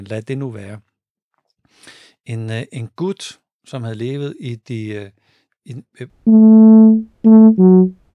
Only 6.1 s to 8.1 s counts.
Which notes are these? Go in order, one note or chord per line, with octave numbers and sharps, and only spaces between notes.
A3
A3
F#3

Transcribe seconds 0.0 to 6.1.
lad det nu være. En, øh, en gut, som havde levet i, de, øh, i, i,